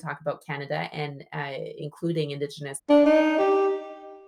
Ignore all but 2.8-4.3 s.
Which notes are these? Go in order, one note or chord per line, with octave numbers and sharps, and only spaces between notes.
D4
D#4
G4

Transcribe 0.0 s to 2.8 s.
talk about Canada and uh, including Indigenous